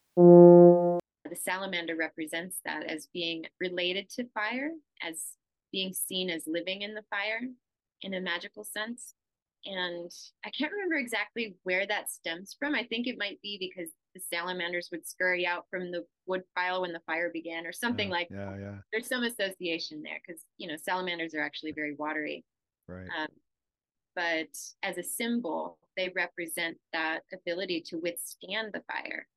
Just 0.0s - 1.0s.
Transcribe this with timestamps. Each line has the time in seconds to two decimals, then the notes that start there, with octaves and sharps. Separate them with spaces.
0.17 F3